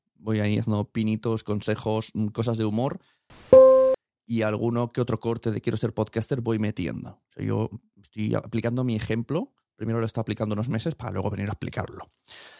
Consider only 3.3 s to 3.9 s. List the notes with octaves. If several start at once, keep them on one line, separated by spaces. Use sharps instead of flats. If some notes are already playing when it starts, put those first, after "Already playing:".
C5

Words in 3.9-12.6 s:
y alguno que otro corte de quiero ser podcaster voy metiendo. O sea, yo estoy aplicando mi ejemplo. Primero lo estoy aplicando unos meses para luego venir a explicarlo.